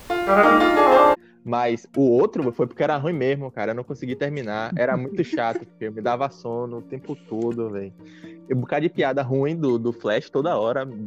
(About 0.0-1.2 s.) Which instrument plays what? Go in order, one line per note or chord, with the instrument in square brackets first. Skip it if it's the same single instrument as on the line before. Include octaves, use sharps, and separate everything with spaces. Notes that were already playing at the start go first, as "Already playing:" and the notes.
[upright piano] F4
[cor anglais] G3 [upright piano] G4
[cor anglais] G#3
[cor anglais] A#3 [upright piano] D#4
[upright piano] F4
[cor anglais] D4 [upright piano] G#4
[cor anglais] C4
[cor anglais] D4 [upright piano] C5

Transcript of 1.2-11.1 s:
Mas o outro foi porque era ruim mesmo, cara. Eu não consegui terminar. Era muito chato, porque me dava sono o tempo todo, velho. E Um bocado de piada ruim do, do Flash toda hora.